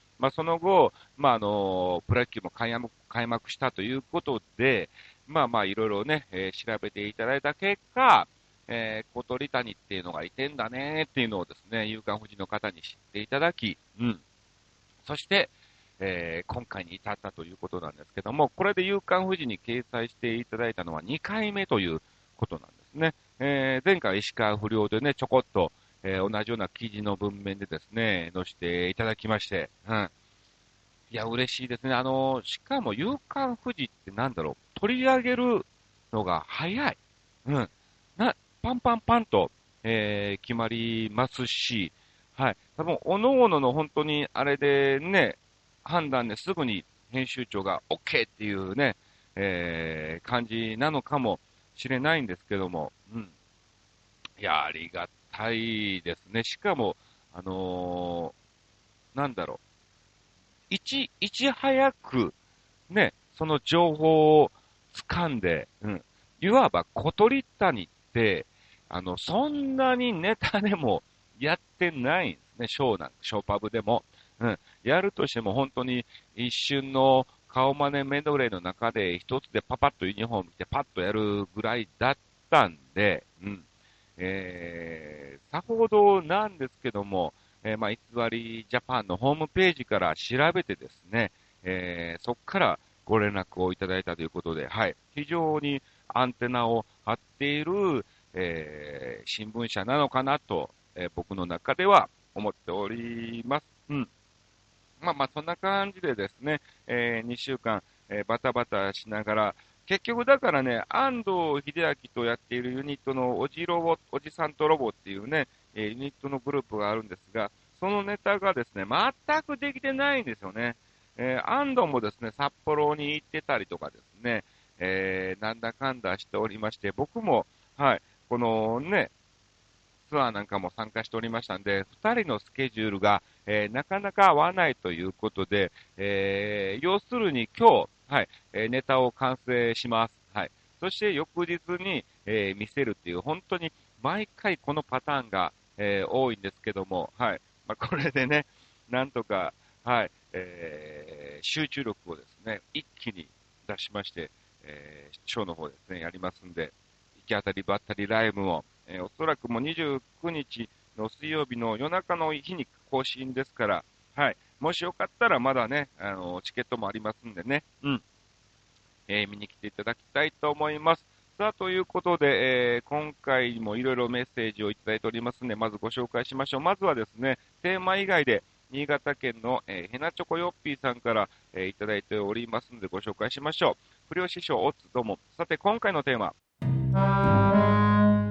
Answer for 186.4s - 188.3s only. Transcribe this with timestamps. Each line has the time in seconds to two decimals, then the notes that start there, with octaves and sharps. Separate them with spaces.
186.62 C2
186.95 G3
187.23 G#1 G#2
187.52 G#3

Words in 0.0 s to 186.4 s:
まあその後、まああの、プロ野球も開幕開幕したということで、まあまあいろいろね、えー、調べていただいた結果、えー、小鳥谷っていうのがいてんだねっていうのをですね、夕刊富士の方に知っていただき、うん。そして、えー、今回に至ったということなんですけども、これで夕刊富士に掲載していただいたのは2回目という ことなんですね。えー、前回石川不良でね、ちょこっと、えー、同じような記事の文面でですね、載せていただきまして、うん。いや、嬉しいですね。あの、しかも夕刊富士ってなんだろう、取り上げるのが早い。うん。な、パンパンパンと、えー、決まりますし、はい。多分、おのおのの本当にあれでね、判断ですぐに編集長が OK っていうね、えー、感じなのかもしれないんですけども、うん。いや、ありがたいですね。しかも、あのー、なんだろう。いち、いち早く、ね、その情報を掴んで、うん。いわば小鳥谷って、あの、そんなにネタでもやってないんですね、ショーなん、ショーパブでも。うん。やるとしても本当に一瞬の顔真似メドレーの中で一つでパパッとユニフォーム着てパッとやるぐらいだったんで、うん。えー、さほどなんですけども、えー、まあ、偽りジャパンのホームページから調べてですね、えー、そこからご連絡をいただいたということで、はい。非常にアンテナを張っている、えー、新聞社なのかなと、えー、僕の中では思っております。うん。まあまあ、そんな感じでですね、えー、2週間、えー、バタバタしながら、結局だからね、安藤秀明とやっているユニットのおじロボ、おじさんとロボっていうね、え、ユニットのグループがあるんですが、そのネタがですね、全くできてないんですよね。えー、安藤もですね、札幌に行ってたりとかですね、えー、なんだかんだしておりまして、僕も、はい、このね、ツアーなんかも参加しておりましたんで、二人のスケジュールが、えー、なかなか合わないということで、えー、要するに今日、はい、え、ネタを完成します。はい。そして翌日に、え、見せるっていう、本当に毎回このパターンが、えー、多いんですけども、はい。まあ、これでね、なんとか、はい、えー、集中力をですね、一気に出しまして、えー、ショーの方ですね、やりますんで、行き当たりばったりライブも、えー、おそらくもう29日 の水曜日の夜中の日に更新ですから、はい。もしよかったらまだね、あの、チケットもありますんでね、うん。えー、見に来ていただきたいと思います。さあ、ということで、えー、今回もいろいろメッセージをいただいておりますので、まずご紹介しましょう。まずはですね、テーマ以外で、新潟県の、えー、ヘナチョコヨッピーさんから、えー、いただいておりますので、ご紹介しましょう。不良師匠、おつどうも。さて、今回のテーマ。